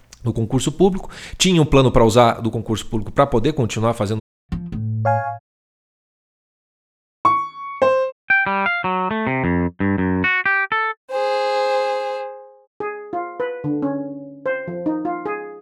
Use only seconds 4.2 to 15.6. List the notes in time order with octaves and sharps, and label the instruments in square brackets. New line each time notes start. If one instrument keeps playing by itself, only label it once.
[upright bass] F3
A2
[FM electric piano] C#5 F5 G#5
[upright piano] C#6
C5
[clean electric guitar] G5
G3
F5
F#3
A3
C3
F2
G2
F#2
F#4
G4
A4
[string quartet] G#4 C5
[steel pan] G#4
F4
B4
D3
C#4
C5
F3
D#4
F4
G#4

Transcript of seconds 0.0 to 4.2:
no concurso público, tinha um plano para usar do concurso público para poder continuar fazendo